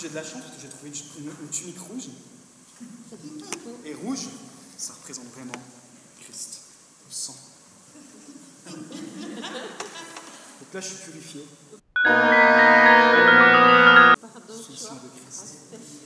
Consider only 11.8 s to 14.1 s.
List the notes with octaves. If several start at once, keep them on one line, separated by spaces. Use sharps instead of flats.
F#6
B2 A#3 D#4 G#6
B6
A#6
G#6
A#2 F3 B3 F#6
F6
D6
D#6
D#6
F6
G#6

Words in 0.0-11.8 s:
j'ai de la chance parce que j'ai trouvé une tunique rouge. Et rouge, ça représente vraiment Christ, le sang. Donc là, je suis purifié